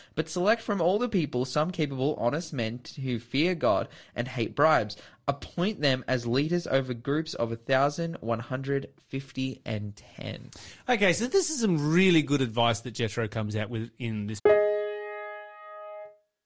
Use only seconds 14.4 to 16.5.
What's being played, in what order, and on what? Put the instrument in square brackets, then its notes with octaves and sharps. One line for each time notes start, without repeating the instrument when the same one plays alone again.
[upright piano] G#4 D#5